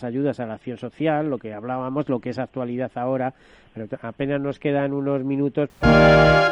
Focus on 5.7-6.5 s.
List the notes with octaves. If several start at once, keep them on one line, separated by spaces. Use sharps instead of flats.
B1 D#3 A#3 F4 G4 D5 F5 G#5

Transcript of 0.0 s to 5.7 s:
ayudas a la acción social, lo que hablábamos, lo que es actualidad ahora, pero apenas nos quedan unos minutos.